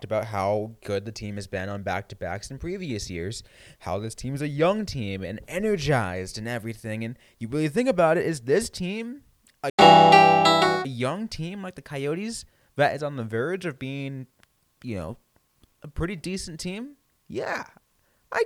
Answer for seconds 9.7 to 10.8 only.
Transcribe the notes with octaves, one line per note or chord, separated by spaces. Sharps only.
G2 E3 F#4
G4
E4
F#4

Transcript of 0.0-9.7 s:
about how good the team has been on back to backs in previous years. How this team is a young team and energized and everything. And you really think about it, is this team a